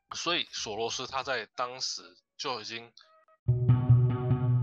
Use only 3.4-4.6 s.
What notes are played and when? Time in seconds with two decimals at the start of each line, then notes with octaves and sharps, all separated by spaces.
3.48 B2
3.69 B2
3.89 B2
4.09 B2
4.30 B2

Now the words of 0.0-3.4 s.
所以索罗斯他在当时就已经。